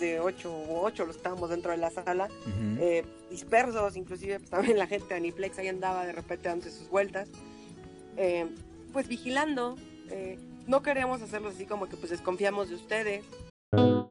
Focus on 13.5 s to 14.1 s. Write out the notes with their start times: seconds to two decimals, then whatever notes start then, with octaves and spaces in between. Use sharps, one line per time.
13.73 G#2
13.77 B3
13.82 B2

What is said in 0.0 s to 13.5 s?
de ocho o ocho los estábamos dentro de la sala, eh, dispersos, inclusive pues, también la gente de Aniplex ahí andaba de repente dando sus vueltas, eh, pues vigilando. eh, no queremos hacerlos así como que pues desconfiamos de ustedes,